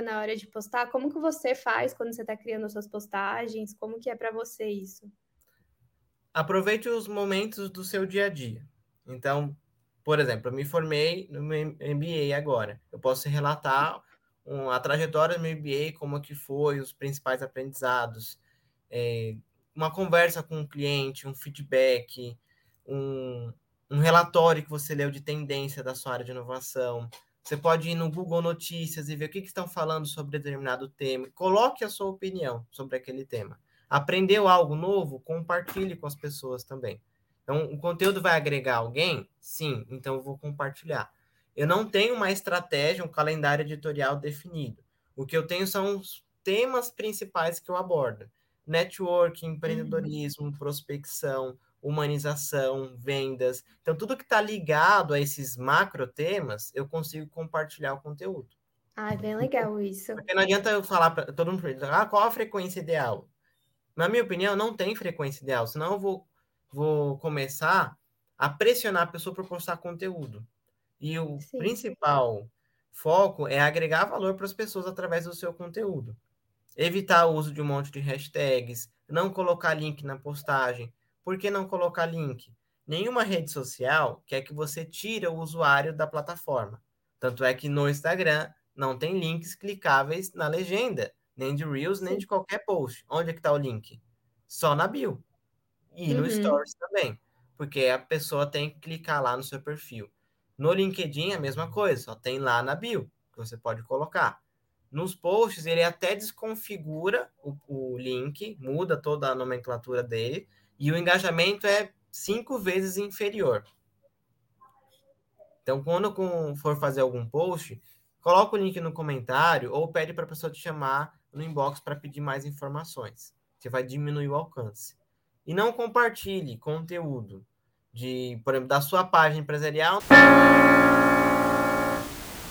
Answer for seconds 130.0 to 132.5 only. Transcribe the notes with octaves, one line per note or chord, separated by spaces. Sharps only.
A#1 C#4 A6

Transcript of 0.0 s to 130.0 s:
na hora de postar? Como que você faz quando você está criando suas postagens? Como que é para você isso? Aproveite os momentos do seu dia a dia. Então, por exemplo, eu me formei no MBA agora. Eu posso relatar um, a trajetória do meu MBA, como que foi, os principais aprendizados, é, uma conversa com um cliente, um feedback, um, um relatório que você leu de tendência da sua área de inovação. Você pode ir no Google Notícias e ver o que, que estão falando sobre determinado tema. Coloque a sua opinião sobre aquele tema. Aprendeu algo novo? Compartilhe com as pessoas também. Então, o conteúdo vai agregar alguém? Sim, então eu vou compartilhar. Eu não tenho uma estratégia, um calendário editorial definido. O que eu tenho são os temas principais que eu abordo: networking, empreendedorismo, uhum. prospecção, humanização, vendas. Então, tudo que está ligado a esses macro temas, eu consigo compartilhar o conteúdo. Ah, bem legal isso. Porque não adianta eu falar para todo mundo, ah, qual a frequência ideal? Na minha opinião, não tem frequência ideal, senão eu vou, vou começar a pressionar a pessoa para postar conteúdo. E o Sim. principal foco é agregar valor para as pessoas através do seu conteúdo. Evitar o uso de um monte de hashtags, não colocar link na postagem, por que não colocar link? Nenhuma rede social quer que você tire o usuário da plataforma. Tanto é que no Instagram não tem links clicáveis na legenda, nem de Reels, nem de qualquer post. Onde é que está o link? Só na bio. E uhum. no Stories também. Porque a pessoa tem que clicar lá no seu perfil. No LinkedIn, a mesma coisa, só tem lá na bio que você pode colocar. Nos posts, ele até desconfigura o, o link, muda toda a nomenclatura dele, e o engajamento é cinco vezes inferior. Então, quando for fazer algum post, coloca o link no comentário ou pede para a pessoa te chamar no inbox para pedir mais informações. Você vai diminuir o alcance. E não compartilhe conteúdo de, por exemplo, da sua página empresarial